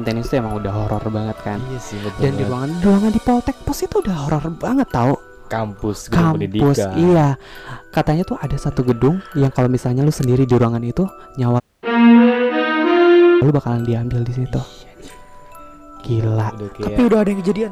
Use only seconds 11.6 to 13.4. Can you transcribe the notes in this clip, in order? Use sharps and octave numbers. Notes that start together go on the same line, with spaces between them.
A#3
B3
D#4
F4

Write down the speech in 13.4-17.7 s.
lu bakalan diambil di situ gila Udah Tapi kayak udah ada yang kejadian